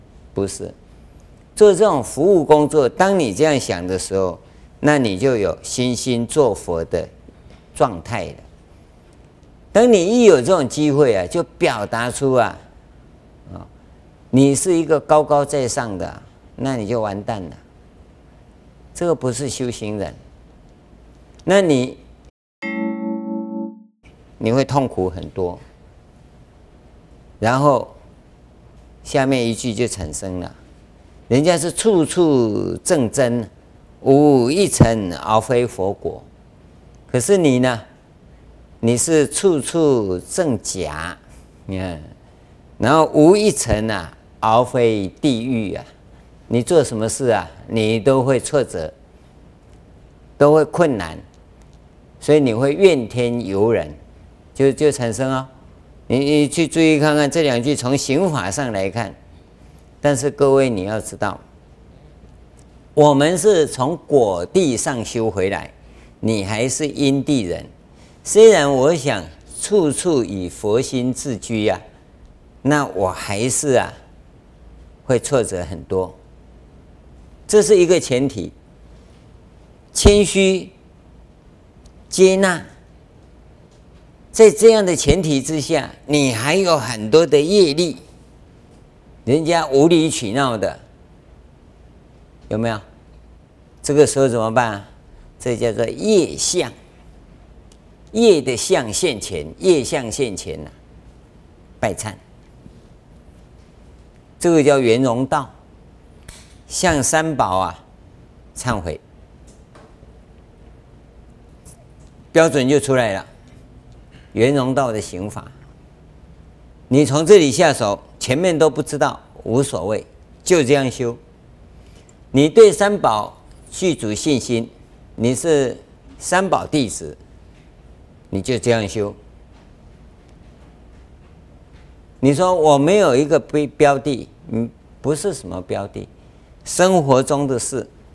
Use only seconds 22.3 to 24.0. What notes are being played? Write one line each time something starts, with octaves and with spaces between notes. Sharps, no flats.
G3 A3 C#4 E4 C#5 A5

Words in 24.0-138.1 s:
你会痛苦很多。然后下面一句就产生了，人家是处处证真，无一尘而非佛果，可是你呢？你是处处证假。你看，然后无一成啊，而非地狱啊！你做什么事啊，你都会挫折，都会困难，所以你会怨天尤人，就就产生啊、哦。你你去注意看看这两句，从刑法上来看，但是各位你要知道，我们是从果地上修回来，你还是因地人。虽然我想。处处以佛心自居呀、啊，那我还是啊会挫折很多。这是一个前提，谦虚接纳，在这样的前提之下，你还有很多的业力，人家无理取闹的，有没有？这个时候怎么办？这叫做业相。业的相现前，业相现前呐、拜忏这个叫圆融道，向三宝啊忏悔，标准就出来了。圆融道的行法，你从这里下手，前面都不知道无所谓，就这样修。你对三宝具足信心，你是三宝弟子，你就这样修。你说我没有一个标标的，嗯，不是什么标的，生活中的事，